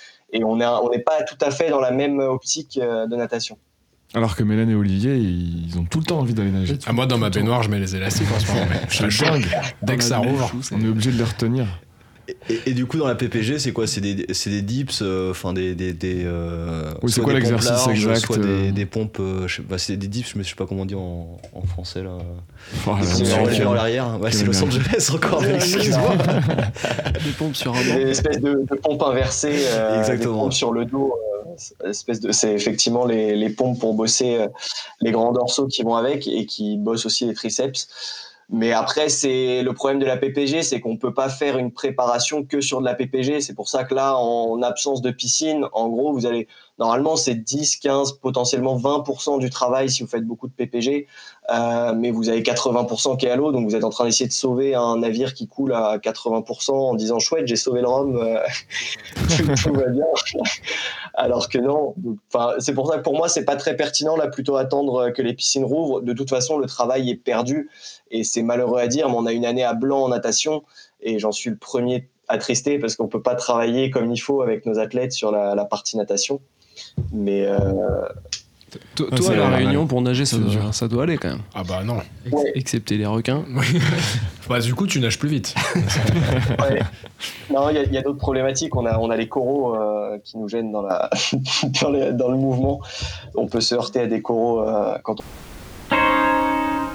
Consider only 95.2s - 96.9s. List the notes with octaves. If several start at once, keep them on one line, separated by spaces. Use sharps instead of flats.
C#4 D#4 C5 C#5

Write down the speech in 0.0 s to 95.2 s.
Et on n'est on pas tout à fait dans la même optique euh, de natation. Alors que Mélène et Olivier, ils ont tout le temps envie d'aller nager. Ah, moi, dans ma baignoire, je mets les élastiques en ce moment. je suis dingue. Dès que ça rouvre, on est obligé de les retenir. Et, du coup, dans la PPG, c'est quoi? C'est des, des, dips, euh, enfin des. des, des euh, oui, c'est quoi l'exercice exact Soit des, des pompes, bah, c'est des dips, mais je sais pas comment dire en, en français là. Oh, c'est en l'arrière. Ouais, c'est Los Angeles encore, excuse-moi. des pompes sur un Des espèces de, de pompes inversées. Exactement. Des pompes sur le dos. espèce de, c'est effectivement les, les pompes pour bosser les grands dorsaux qui vont avec et qui bossent aussi les triceps. Mais après, c'est le problème de la PPG, c'est qu'on peut pas faire une préparation que sur de la PPG. C'est pour ça que là, en absence de piscine, en gros, vous allez normalement c'est 10, 15, potentiellement 20% du travail si vous faites beaucoup de PPG, euh, mais vous avez 80% qui est à l'eau, donc vous êtes en train d'essayer de sauver un navire qui coule à 80% en disant chouette, j'ai sauvé le rhum, euh, tout, va bien. Alors que non. C'est pour ça que pour moi c'est pas très pertinent là, plutôt attendre que les piscines rouvrent. De toute façon, le travail est perdu et c'est malheureux à dire, mais on a une année à blanc en natation et j'en suis le premier attristé parce qu'on peut pas travailler comme il faut avec nos athlètes sur la, la partie natation. Mais. Euh, toi, à la Réunion, pour nager, ça doit, ça doit, aller quand même. Ah bah non. Excepté les requins. bah, du coup, tu nages plus vite. Non, il y a, d'autres problématiques. On a, on a les coraux euh, qui nous gênent dans, la dans, le mouvement. On peut se heurter à des coraux euh, quand